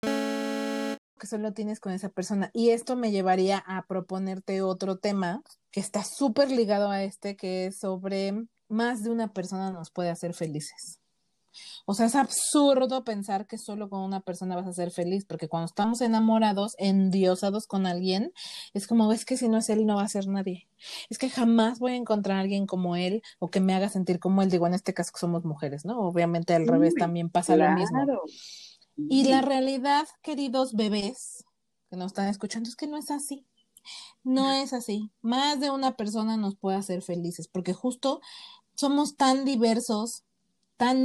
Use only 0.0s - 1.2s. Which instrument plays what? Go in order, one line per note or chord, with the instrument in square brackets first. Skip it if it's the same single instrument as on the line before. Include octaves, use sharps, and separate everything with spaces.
[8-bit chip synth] A3 C#4